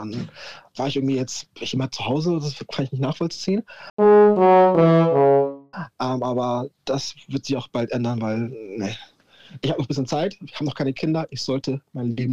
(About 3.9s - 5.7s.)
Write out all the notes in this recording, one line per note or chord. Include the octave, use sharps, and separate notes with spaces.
G#3
F#3
E3
C#3